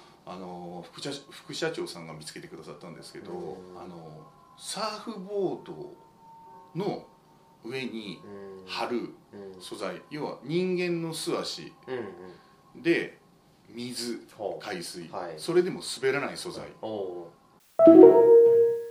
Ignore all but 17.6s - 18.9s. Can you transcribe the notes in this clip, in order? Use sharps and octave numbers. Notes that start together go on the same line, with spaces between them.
E5
E4
F#4
A#4